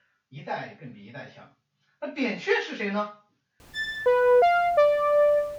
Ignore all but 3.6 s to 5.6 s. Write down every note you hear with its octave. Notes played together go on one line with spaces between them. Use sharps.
A6
B4
F5
D5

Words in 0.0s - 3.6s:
一代更比一代强。那扁鹊是谁呢？